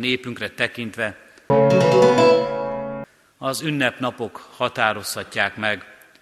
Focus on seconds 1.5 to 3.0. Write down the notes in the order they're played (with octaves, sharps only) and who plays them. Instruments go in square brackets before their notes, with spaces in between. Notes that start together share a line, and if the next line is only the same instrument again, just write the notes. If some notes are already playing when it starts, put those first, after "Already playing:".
Already playing: [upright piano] C#3 A3 C#4
[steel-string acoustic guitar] F#3
E3
F#3
B3
E4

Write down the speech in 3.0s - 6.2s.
az ünnepnapok határozhatják meg,